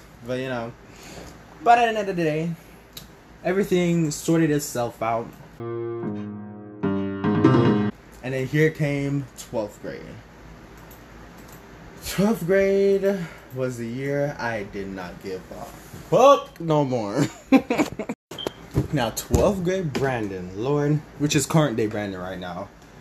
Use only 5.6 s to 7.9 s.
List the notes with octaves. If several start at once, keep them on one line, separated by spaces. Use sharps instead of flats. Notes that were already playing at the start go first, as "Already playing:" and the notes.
Already playing: A#2
G#2
G2
G#2
G#2
C3
A#2
G#2